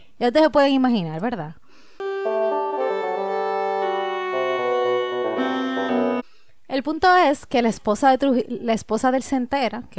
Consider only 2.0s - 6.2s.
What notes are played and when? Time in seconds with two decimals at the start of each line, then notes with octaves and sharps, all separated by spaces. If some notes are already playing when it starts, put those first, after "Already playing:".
Already playing: G4
2.25 A3
2.51 D4
2.72 D4
2.77 C4 A4
2.90 G3
3.03 F#3
3.17 G3
3.29 A4
3.81 F#4
4.33 C3
4.58 B2
4.85 B2
5.11 B2
5.24 A2
5.36 G2 C4
5.76 G2
5.88 F#2 B3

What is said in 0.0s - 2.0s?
Ya ustedes se pueden imaginar, ¿verdad?